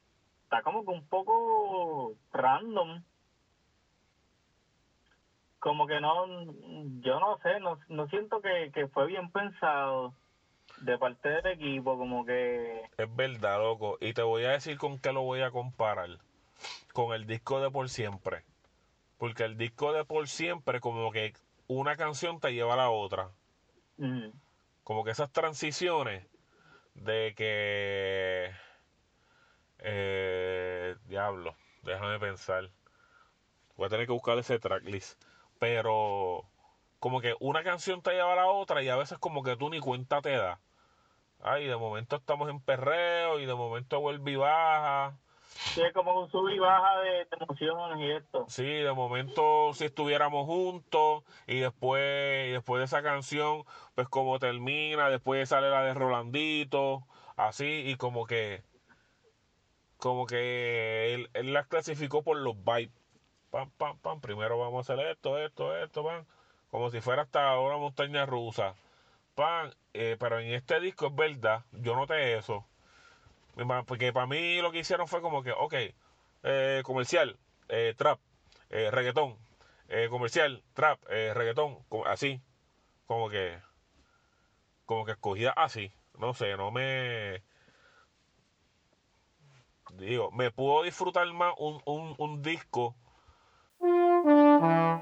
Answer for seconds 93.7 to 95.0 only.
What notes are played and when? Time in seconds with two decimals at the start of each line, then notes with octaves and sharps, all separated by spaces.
93.83 F4
94.25 D4
94.60 E3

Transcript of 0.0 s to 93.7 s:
está como que un poco random. Como que no, yo no sé, no, no siento que, que fue bien pensado de parte del equipo, como que, Es verdad, loco. Y te voy a decir con qué lo voy a comparar. Con el disco de Por Siempre. Porque el disco de Por Siempre, como que una canción te lleva a la otra. mm, Como que esas transiciones de que. Eh, diablo, déjame pensar. Voy a tener que buscar ese tracklist. Pero. Como que una canción te lleva a la otra y a veces como que tú ni cuenta te da. Ay, de momento estamos en perreo y de momento vuelve y baja. Sí, es como un sub y baja de, emociones y esto. Sí, de momento si estuviéramos juntos y después después de esa canción, pues como termina, después sale la de Rolandito, así y como que como que él, él las clasificó por los vibes. Pam, pam, pam, primero vamos a hacer esto, esto, esto, pam, como si fuera hasta una montaña rusa. Pam, eh, pero en este disco es verdad, yo noté eso. Porque para mí lo que hicieron fue como que, ok, eh, comercial, eh, trap, eh, reggaetón, eh, comercial, trap, eh, reggaetón, así, como que, como que escogida así, no sé, no me, digo, me puedo disfrutar más un, un, un disco